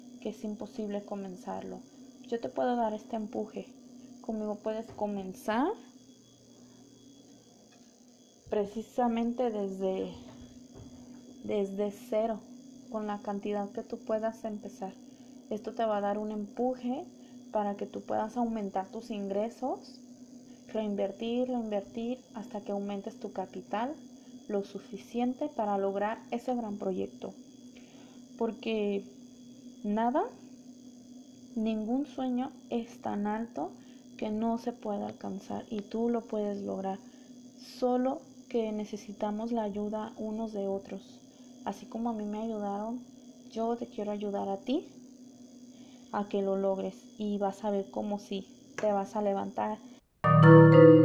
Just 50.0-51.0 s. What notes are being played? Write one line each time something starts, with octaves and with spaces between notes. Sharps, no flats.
A#2 D#3 F#3 D5 D#6
E4 B4 A#5 C#6 F6 A6
D#4 B4 C5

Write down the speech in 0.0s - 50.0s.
que es imposible comenzarlo. Yo te puedo dar este empuje. Conmigo puedes comenzar precisamente desde desde cero con la cantidad que tú puedas empezar. Esto te va a dar un empuje para que tú puedas aumentar tus ingresos reinvertir, reinvertir hasta que aumentes tu capital lo suficiente para lograr ese gran proyecto. Porque nada, ningún sueño es tan alto que no se pueda alcanzar y tú lo puedes lograr. Solo que necesitamos la ayuda unos de otros. Así como a mí me ayudaron, yo te quiero ayudar a ti a que lo logres y vas a ver cómo si te vas a levantar